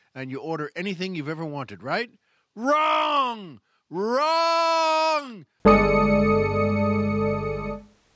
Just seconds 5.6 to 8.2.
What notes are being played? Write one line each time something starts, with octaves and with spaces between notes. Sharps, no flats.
G1 G#3 A4 D5 D#6 C#7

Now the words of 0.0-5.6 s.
and you order anything you've ever wanted, right? Wrong! Wrong!